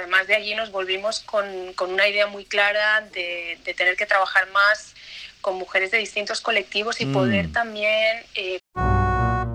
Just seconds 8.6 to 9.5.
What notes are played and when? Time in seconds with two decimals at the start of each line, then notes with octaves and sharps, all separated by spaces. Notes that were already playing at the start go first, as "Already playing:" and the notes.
8.76 B1 G2 F#4
9.17 A#2